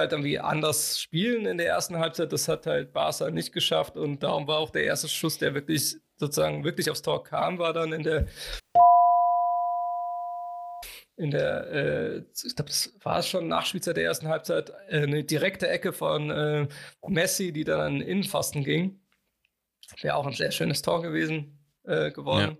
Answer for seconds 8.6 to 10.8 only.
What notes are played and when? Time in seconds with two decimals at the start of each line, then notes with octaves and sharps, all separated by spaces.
8.75 F5 B5